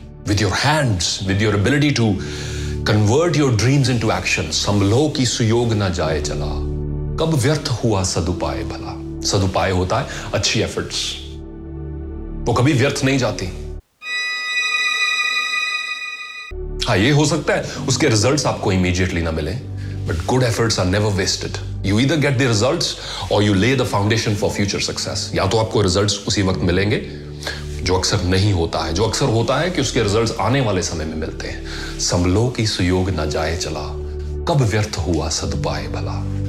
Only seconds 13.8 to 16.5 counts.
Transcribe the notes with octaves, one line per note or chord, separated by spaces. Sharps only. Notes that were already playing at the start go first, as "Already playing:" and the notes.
D#6 B6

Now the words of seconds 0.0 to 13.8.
with your hands with your ability to convert your dreams into action संभलो की सुयोग ना जाए चला। कब व्यर्थ हुआ सदुपाय भला? सदुपाय होता है अच्छी एफर्ट्स वो कभी व्यर्थ नहीं जाती।